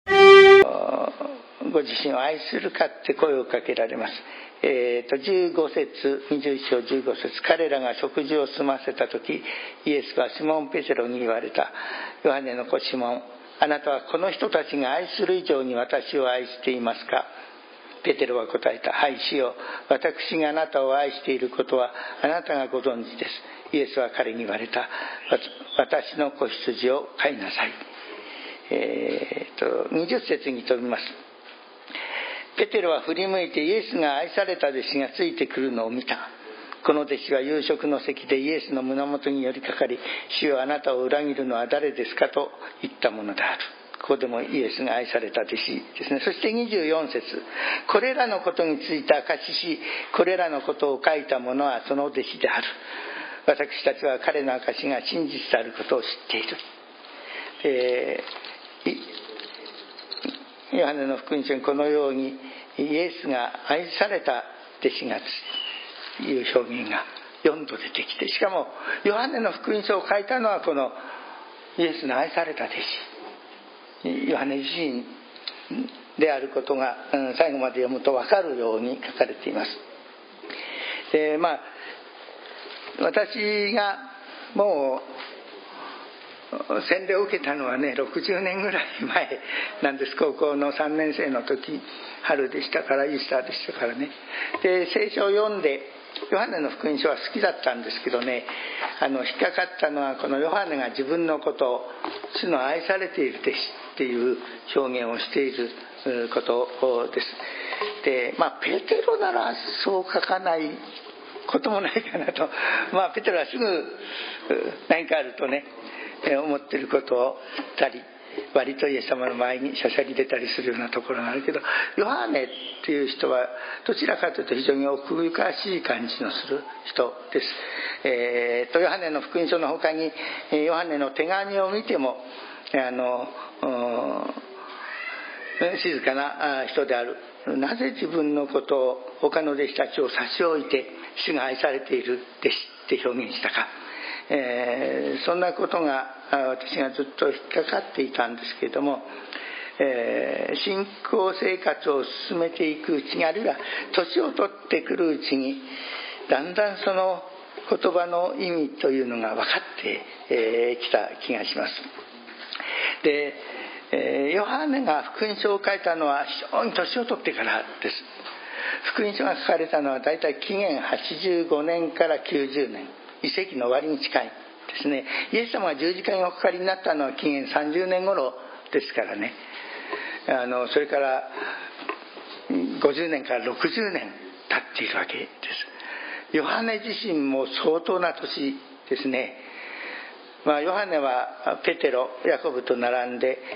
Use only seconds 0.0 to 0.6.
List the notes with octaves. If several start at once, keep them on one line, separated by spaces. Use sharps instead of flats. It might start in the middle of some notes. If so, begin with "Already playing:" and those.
G4